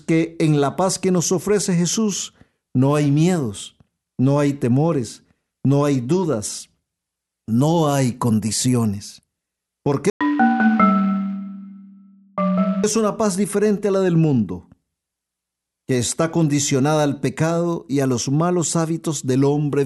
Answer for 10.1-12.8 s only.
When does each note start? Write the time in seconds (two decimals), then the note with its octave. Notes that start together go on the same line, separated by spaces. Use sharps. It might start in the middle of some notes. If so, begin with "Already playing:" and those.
10.21 D4
10.39 A#3
10.60 A3
10.80 G3
12.38 F#3
12.57 G3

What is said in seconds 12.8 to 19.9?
es una paz diferente a la del mundo que está condicionada al pecado y a los malos hábitos del hombre